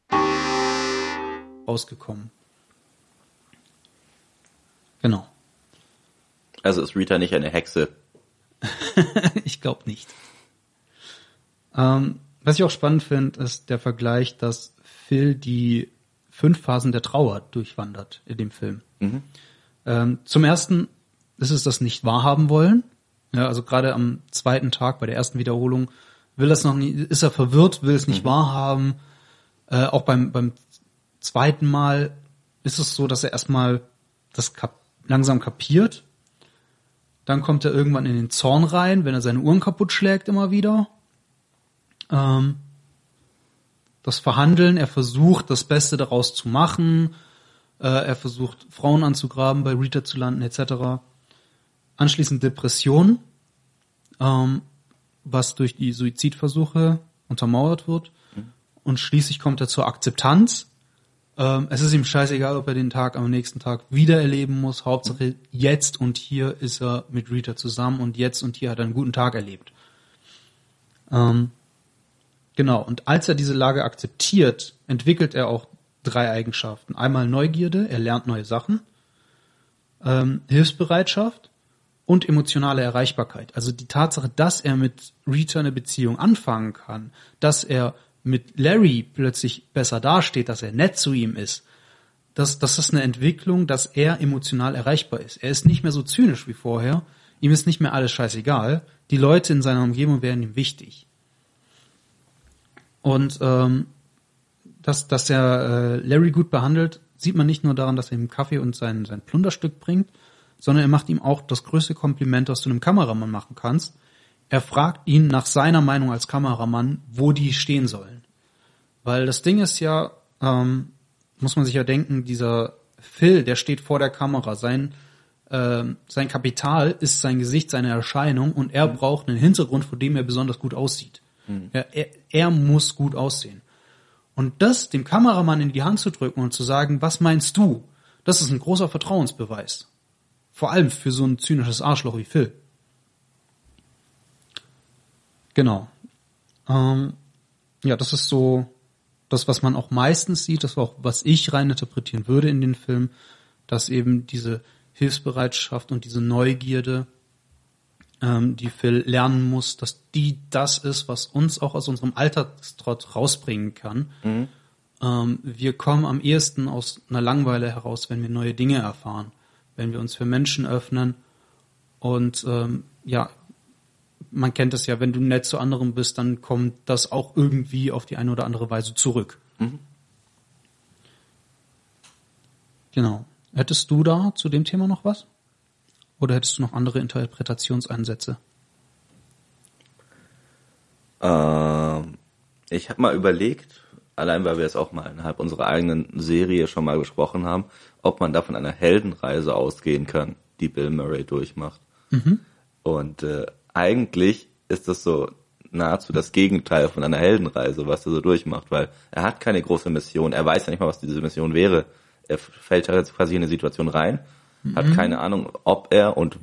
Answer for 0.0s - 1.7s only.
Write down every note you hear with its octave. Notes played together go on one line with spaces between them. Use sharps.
D#2 C4 D4 G4 G5 C#6